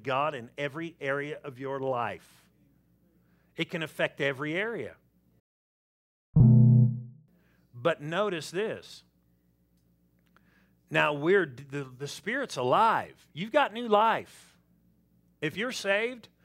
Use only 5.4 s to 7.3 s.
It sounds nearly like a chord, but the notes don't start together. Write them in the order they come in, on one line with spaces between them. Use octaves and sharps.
D#3 B2 A3